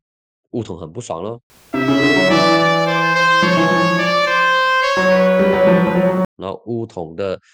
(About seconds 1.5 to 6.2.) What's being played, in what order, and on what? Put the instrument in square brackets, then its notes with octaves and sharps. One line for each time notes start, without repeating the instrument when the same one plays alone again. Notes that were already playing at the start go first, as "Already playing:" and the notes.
[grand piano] C3 [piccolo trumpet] E5
[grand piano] C#3
D3
F#3
[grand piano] E3 [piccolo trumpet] D5
[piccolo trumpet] D5
C5
C5
[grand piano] F3 [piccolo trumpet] C#5
[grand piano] E3
F3
[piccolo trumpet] D5
C5
C#5
[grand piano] F#3
[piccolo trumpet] B4
[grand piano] G3
F#3
F3
F3
F#3
F#3